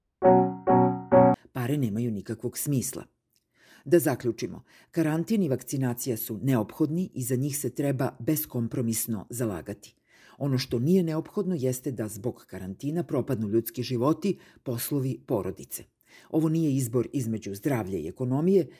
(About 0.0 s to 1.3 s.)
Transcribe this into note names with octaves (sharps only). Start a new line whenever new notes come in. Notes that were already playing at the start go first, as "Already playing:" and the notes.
B2 F#3 C#4 F#4
B2 F#3 C#4 F#4
B2 F#3 C#4 F#4